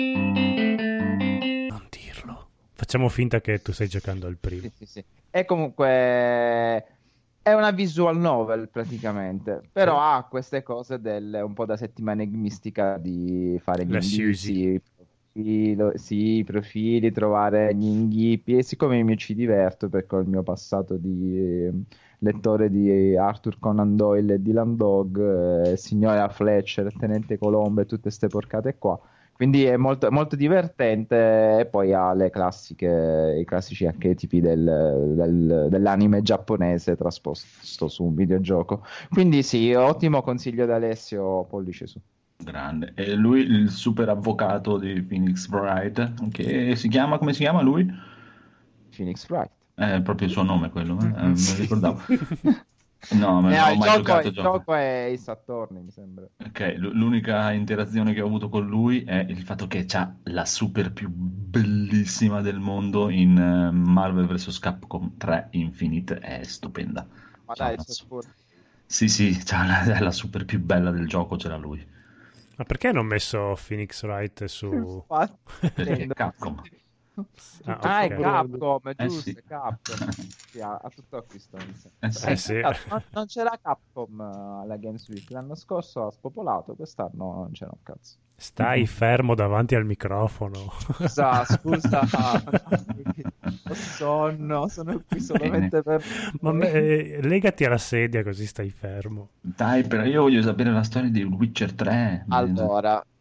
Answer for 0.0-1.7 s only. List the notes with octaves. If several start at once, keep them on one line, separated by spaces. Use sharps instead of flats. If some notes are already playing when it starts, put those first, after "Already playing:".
Already playing: C4
G2
C4
A3
A3
G2
C4
C4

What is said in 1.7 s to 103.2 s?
Non dirlo. Facciamo finta che tu stai giocando al primo. Sì, sì, sì. E comunque. È una visual novel praticamente, però ha queste cose del un po' da settimana enigmistica di fare gli La indizi, profilo- sì, i profili, trovare gli inghippi e siccome mi ci diverto perché ho il mio passato di eh, lettore di Arthur Conan Doyle e Dylan Dog, eh, signora Fletcher, Tenente Colombo e tutte queste porcate qua. Quindi è molto, molto divertente e poi ha le classiche, i classici archetipi del- del- dell'anime giapponese trasposto su un videogioco. Quindi sì, ottimo consiglio da Alessio, pollice su. Grande. E lui il super avvocato di Phoenix Wright, che si chiama, come si chiama lui? Phoenix Wright. È proprio il suo nome quello, eh? Eh, lo ricordavo. No, ma Eh, non ho il mai gioco, giocato il gioco. gioco è Ace Attorney, mi sembra. Ok, l- l'unica interazione che ho avuto con lui è il fatto che c'ha la super più bellissima del mondo in eh, Marvel vs. Capcom 3 Infinite, è stupenda. Ma C'ha dai, su-. Sì, sì, c'ha la, è la super più bella del gioco, c'era lui. Ma perché hanno messo Phoenix Wright su... Perché. Capcom. Ah, Ah, ok. è Capcom, è Eh, giusto, sì. è Capcom. Sì, ha, ha tutto acquisto. Eh sì. Eh sì. Cazzo, non, non c'era Capcom eh, alla Games Week. L'anno scorso ha spopolato, quest'anno non c'era un cazzo. Stai fermo davanti al microfono. Scusa, scusa. Ho sonno, sono qui solamente per... Ma me- eh, legati alla sedia così stai fermo. Dai, però io voglio sapere la storia di Witcher 3. Allora,